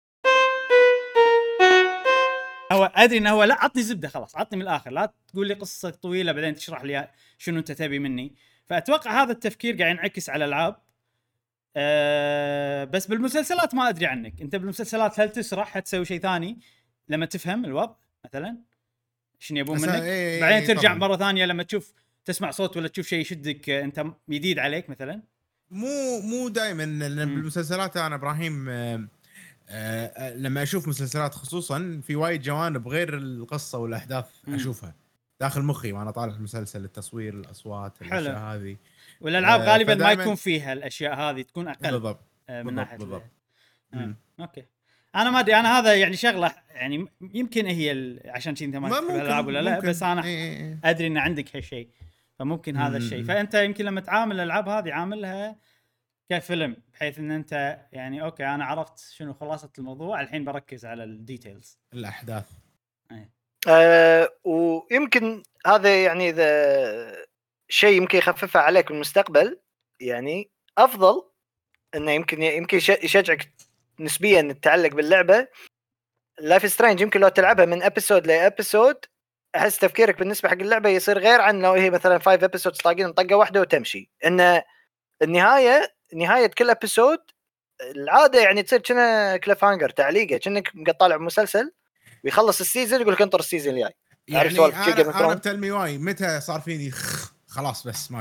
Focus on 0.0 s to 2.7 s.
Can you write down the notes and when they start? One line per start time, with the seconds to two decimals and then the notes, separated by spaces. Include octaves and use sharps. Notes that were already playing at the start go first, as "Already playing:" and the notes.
0.25 C5
0.70 B4
1.16 A#4
1.60 F#4
2.05 C5